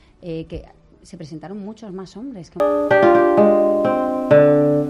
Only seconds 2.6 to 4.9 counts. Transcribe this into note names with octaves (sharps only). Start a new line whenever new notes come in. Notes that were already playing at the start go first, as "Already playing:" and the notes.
Already playing: D4 G#4
D4 G4
F4
G4
G#3
C4
D3